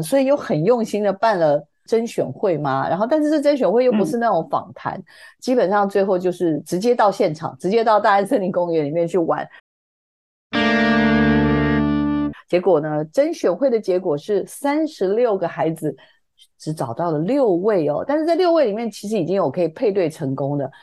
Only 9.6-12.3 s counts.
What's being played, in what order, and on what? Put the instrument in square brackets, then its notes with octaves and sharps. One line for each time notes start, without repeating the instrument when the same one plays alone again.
[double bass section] D2 A3 [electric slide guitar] A#3 [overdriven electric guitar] D4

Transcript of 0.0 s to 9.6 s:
所以又很用心的办了甄选会嘛。然后，但是这甄选会又不是那种访谈，基本上最后就是直接到现场，直接到大安森林公园里面去玩。